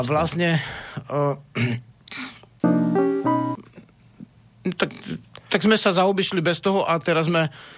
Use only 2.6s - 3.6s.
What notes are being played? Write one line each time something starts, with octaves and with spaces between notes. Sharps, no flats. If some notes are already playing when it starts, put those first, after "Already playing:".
C3 F3 A#3 D4 D#4
C#4 G4
B2 C#4 D#4 B5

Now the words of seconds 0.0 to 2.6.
A vlastne... Uh,